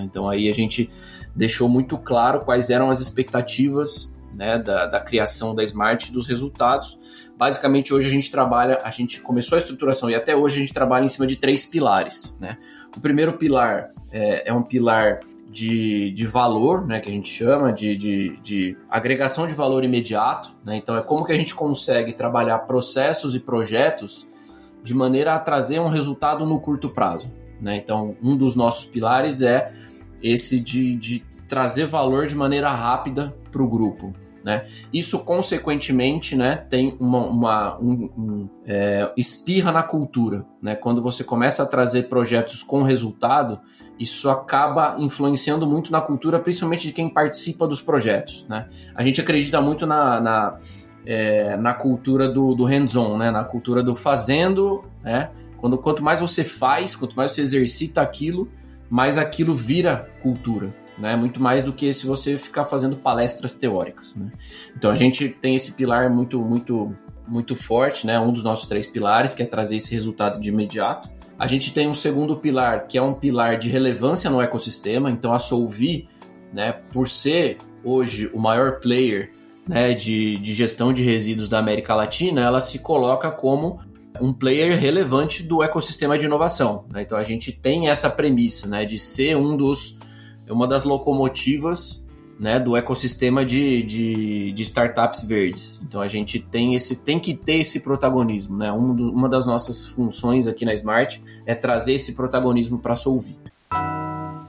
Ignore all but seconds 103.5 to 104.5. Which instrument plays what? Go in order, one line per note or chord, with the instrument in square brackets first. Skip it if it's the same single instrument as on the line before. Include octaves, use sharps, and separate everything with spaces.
[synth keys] F#2 [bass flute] D#3 [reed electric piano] F#5 E6 [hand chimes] B5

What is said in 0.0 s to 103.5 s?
Então, aí a gente deixou muito claro quais eram as expectativas né, da, da criação da Smart dos resultados. Basicamente, hoje a gente trabalha, a gente começou a estruturação e até hoje a gente trabalha em cima de três pilares. Né? O primeiro pilar é, é um pilar de, de valor, né, que a gente chama de, de, de agregação de valor imediato. Né? Então, é como que a gente consegue trabalhar processos e projetos de maneira a trazer um resultado no curto prazo. Né? Então, um dos nossos pilares é esse de, de trazer valor de maneira rápida para o grupo. Né? Isso, consequentemente, né, tem uma, uma um, um, é, espirra na cultura. Né? Quando você começa a trazer projetos com resultado, isso acaba influenciando muito na cultura, principalmente de quem participa dos projetos. Né? A gente acredita muito na, na, é, na cultura do, do hands-on, né? na cultura do fazendo. Né? Quando, quanto mais você faz, quanto mais você exercita aquilo, mais aquilo vira cultura né? Muito mais do que se você ficar fazendo palestras teóricas, né? Então a gente tem esse pilar muito, muito, muito forte, né? Um dos nossos três pilares que é trazer esse resultado de imediato. A gente tem um segundo pilar que é um pilar de relevância no ecossistema. Então a Solvi, né? Por ser hoje o maior player né, de, de gestão de resíduos da América Latina, ela se coloca como um player relevante do ecossistema de inovação. Né? Então a gente tem essa premissa né, de ser um dos é uma das locomotivas né, do ecossistema de, de, de, startups verdes. Então a gente tem esse tem que ter esse protagonismo, né? Um do, uma das nossas funções aqui na Smart é trazer esse protagonismo para Solvi.